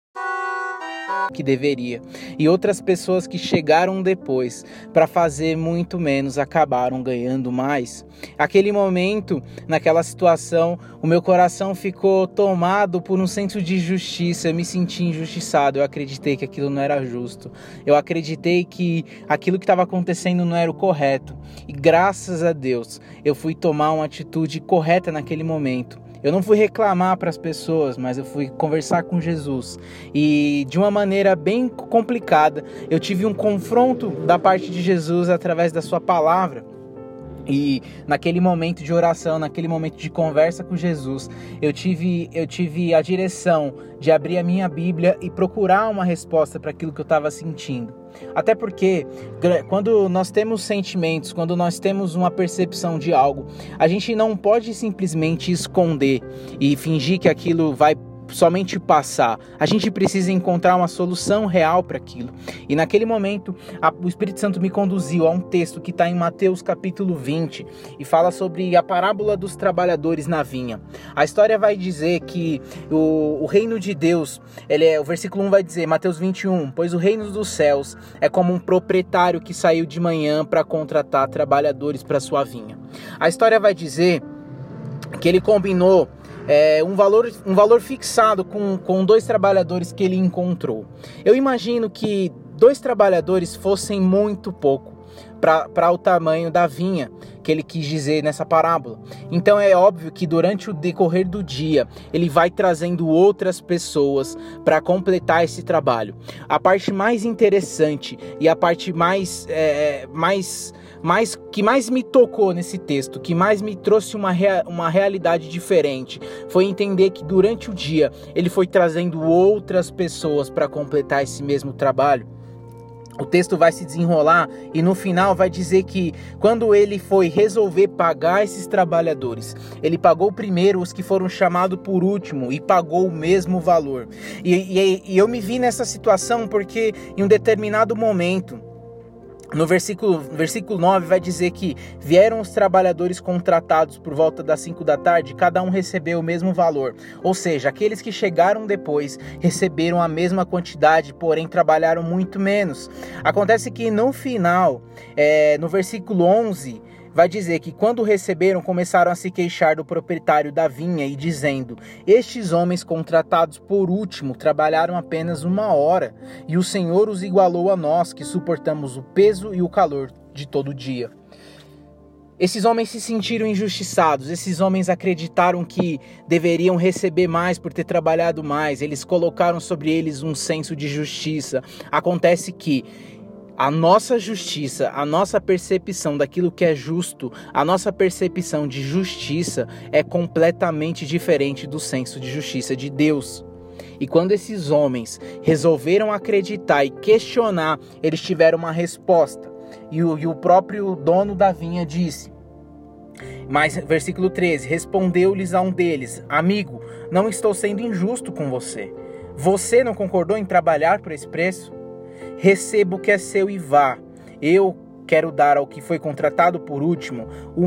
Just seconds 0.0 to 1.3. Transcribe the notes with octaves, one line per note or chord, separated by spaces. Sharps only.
F#4 G4 B4
E4 G5 A#5
G3 B4 C#5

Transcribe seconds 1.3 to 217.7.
que deveria. E outras pessoas que chegaram depois para fazer muito menos acabaram ganhando mais. Aquele momento, naquela situação, o meu coração ficou tomado por um senso de justiça. Eu me senti injustiçado. Eu acreditei que aquilo não era justo. Eu acreditei que aquilo que estava acontecendo não era o correto. E graças a Deus, eu fui tomar uma atitude correta naquele momento. Eu não fui reclamar para as pessoas, mas eu fui conversar com Jesus. E de uma maneira bem complicada, eu tive um confronto da parte de Jesus através da sua palavra. E naquele momento de oração, naquele momento de conversa com Jesus, eu tive, eu tive a direção de abrir a minha Bíblia e procurar uma resposta para aquilo que eu estava sentindo. Até porque quando nós temos sentimentos, quando nós temos uma percepção de algo, a gente não pode simplesmente esconder e fingir que aquilo vai somente passar. A gente precisa encontrar uma solução real para aquilo. E naquele momento, a, o Espírito Santo me conduziu a um texto que está em Mateus capítulo 20 e fala sobre a parábola dos trabalhadores na vinha. A história vai dizer que o, o reino de Deus, ele é, o versículo 1 vai dizer, Mateus 21, pois o reino dos céus é como um proprietário que saiu de manhã para contratar trabalhadores para sua vinha. A história vai dizer que ele combinou é, um, valor, um valor fixado com, com dois trabalhadores que ele encontrou. Eu imagino que dois trabalhadores fossem muito pouco para o tamanho da vinha que ele quis dizer nessa parábola. Então é óbvio que durante o decorrer do dia ele vai trazendo outras pessoas para completar esse trabalho. A parte mais interessante e a parte mais, é, mais, mais que mais me tocou nesse texto, que mais me trouxe uma, rea, uma realidade diferente, foi entender que durante o dia ele foi trazendo outras pessoas para completar esse mesmo trabalho o texto vai se desenrolar e no final vai dizer que quando ele foi resolver pagar esses trabalhadores, ele pagou primeiro os que foram chamados por último e pagou o mesmo valor. E, e, e eu me vi nessa situação porque em um determinado momento no versículo, versículo 9 vai dizer que vieram os trabalhadores contratados por volta das 5 da tarde, cada um recebeu o mesmo valor. Ou seja, aqueles que chegaram depois receberam a mesma quantidade, porém trabalharam muito menos. Acontece que no final, é, no versículo 11, vai dizer que quando receberam, começaram a se queixar do proprietário da vinha e dizendo: Estes homens contratados por último trabalharam apenas uma hora, e o Senhor os igualou a nós, que suportamos o peso e o calor de todo dia. Esses homens se sentiram injustiçados, esses homens acreditaram que deveriam receber mais por ter trabalhado mais, eles colocaram sobre eles um senso de justiça. Acontece que a nossa justiça, a nossa percepção daquilo que é justo, a nossa percepção de justiça é completamente diferente do senso de justiça de Deus. E quando esses homens resolveram acreditar e questionar, eles tiveram uma resposta. E o, e o próprio dono da vinha disse: mas, versículo 13: Respondeu-lhes a um deles: Amigo, não estou sendo injusto com você. Você não concordou em trabalhar por esse preço? Receba o que é seu e vá. Eu quero dar ao que foi contratado por último o